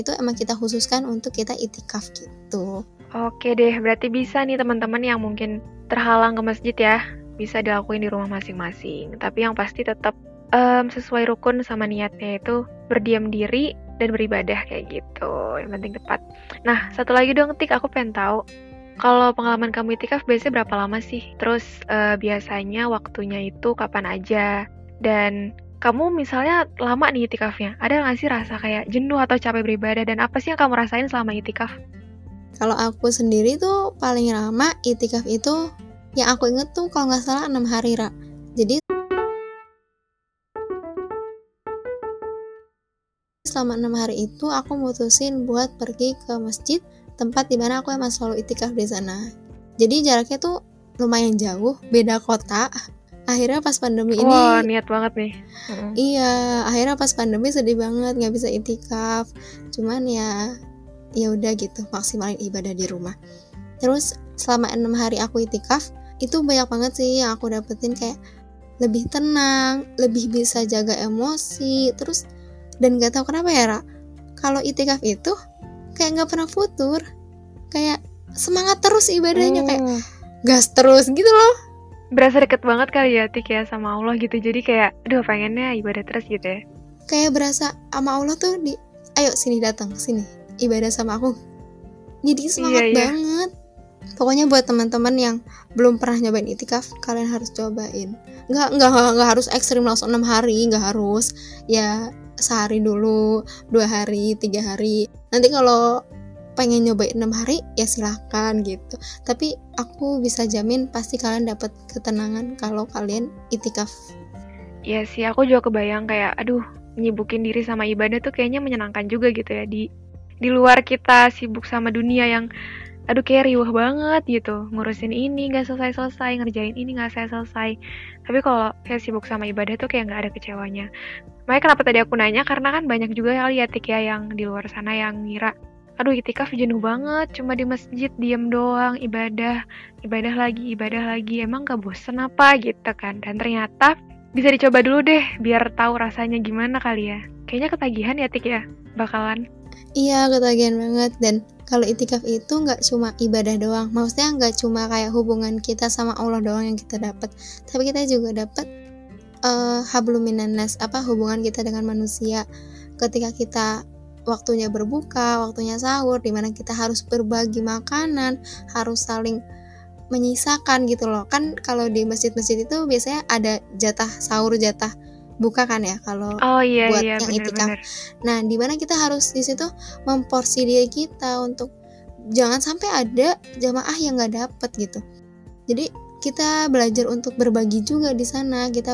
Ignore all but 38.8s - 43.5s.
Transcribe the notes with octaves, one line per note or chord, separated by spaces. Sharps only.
F#4
F#4
A4
A4
F#4
E4
F#4
A4
A4
B4
A4
A4